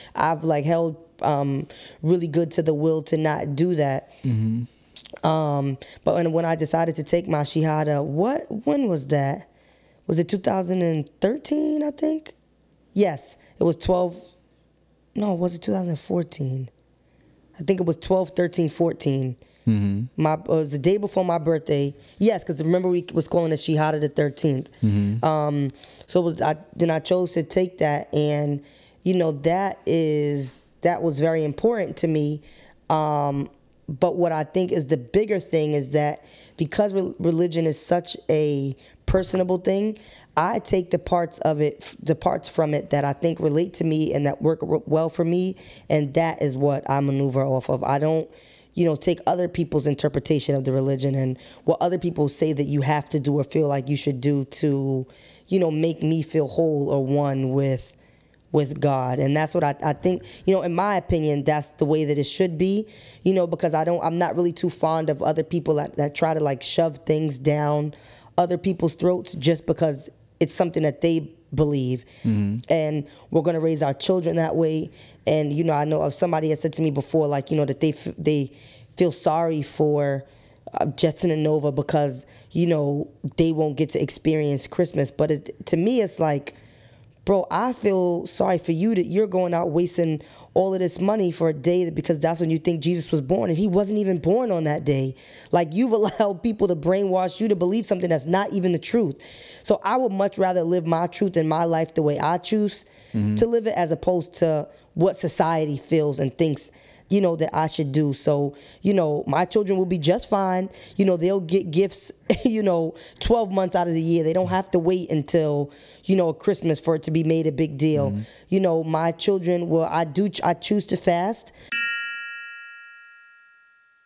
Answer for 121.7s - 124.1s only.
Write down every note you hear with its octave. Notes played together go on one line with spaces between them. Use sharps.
F6 G#6 A#6 D7 E7 F#7